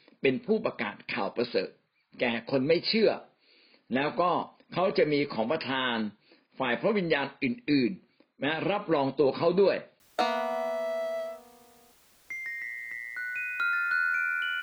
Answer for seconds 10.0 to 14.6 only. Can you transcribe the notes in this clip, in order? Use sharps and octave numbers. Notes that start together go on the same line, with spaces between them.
A#3 B3 E5 F#5
C7
A#6
B6
B6
F#6
D#7
F6
A6
F#6
D7
F#7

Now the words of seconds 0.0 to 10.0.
เป็นผู้ประกาศข่าวประเสริฐแก่คนไม่เชื่อแล้วก็เขาจะมีของประทานฝ่ายพระวิญญาณอื่นๆนะรับรองตัวเขาด้วย